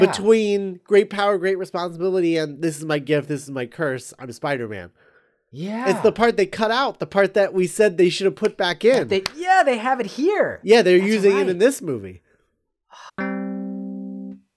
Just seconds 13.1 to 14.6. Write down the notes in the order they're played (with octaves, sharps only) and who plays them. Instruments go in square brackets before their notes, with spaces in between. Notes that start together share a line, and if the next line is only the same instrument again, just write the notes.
[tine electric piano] G3 C4